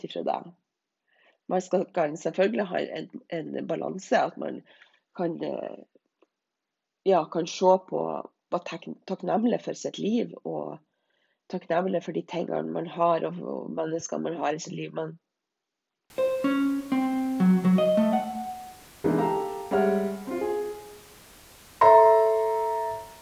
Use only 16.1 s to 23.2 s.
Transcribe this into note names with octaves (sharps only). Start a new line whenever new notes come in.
C5
C#4
C4
F#3
F#3
D#5
A3
F#5
E3 G#3 A#3 B3 D4 D#4
G4 A4 F5 A5 A#5
G3 G#3 C#5 E5 F#5 F6
C4 F4
G#4
A4 C#5 E5 A#5 C6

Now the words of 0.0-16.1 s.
ifra det. Man skal, kan selvfølgelig ha en, en balanse, at man kan, ja, kan se på være takknemlig for sitt liv og takknemlig for de tingene man har og, menneskene man har i sitt liv. Men,